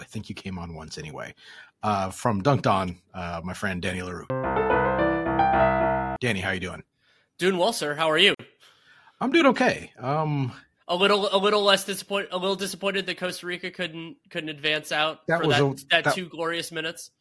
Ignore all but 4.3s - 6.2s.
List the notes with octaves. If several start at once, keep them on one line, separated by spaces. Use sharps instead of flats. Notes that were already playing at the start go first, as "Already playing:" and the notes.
Already playing: C3 C5
C2
A4
C2 B4
C5
E3 D5
C2
G5
C2
E5
C2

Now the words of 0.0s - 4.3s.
I think you came on once anyway. Uh, from Dunked On, uh, my friend Danny Leroux.